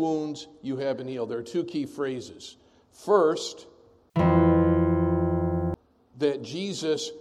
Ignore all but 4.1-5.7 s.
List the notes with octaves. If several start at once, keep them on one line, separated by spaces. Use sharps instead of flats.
F2 E3